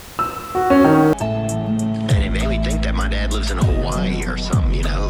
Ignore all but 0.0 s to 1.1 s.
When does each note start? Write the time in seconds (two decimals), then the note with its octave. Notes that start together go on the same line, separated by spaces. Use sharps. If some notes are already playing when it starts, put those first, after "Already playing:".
0.19 E6
0.55 F#4
0.70 C#4
0.84 D#3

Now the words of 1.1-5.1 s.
And it made me think that my dad lives in Hawaii or something, you know,